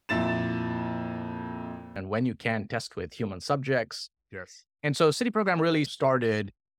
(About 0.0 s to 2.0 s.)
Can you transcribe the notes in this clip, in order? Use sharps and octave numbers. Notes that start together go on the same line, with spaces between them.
F2 A#2 E4 A6 E7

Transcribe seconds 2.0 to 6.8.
and when you can test with human subjects. Yes. And so CITI program really started,